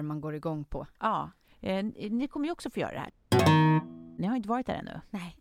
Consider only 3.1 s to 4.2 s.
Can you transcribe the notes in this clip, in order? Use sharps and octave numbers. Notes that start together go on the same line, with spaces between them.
B2
E2
D#3